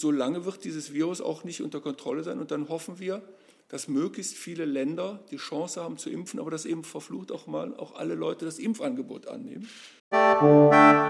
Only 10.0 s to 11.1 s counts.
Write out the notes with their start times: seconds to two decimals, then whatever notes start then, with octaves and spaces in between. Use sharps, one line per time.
10.12 A3 G4 D5
10.41 D3
10.71 A3 D4 A4 E5 G5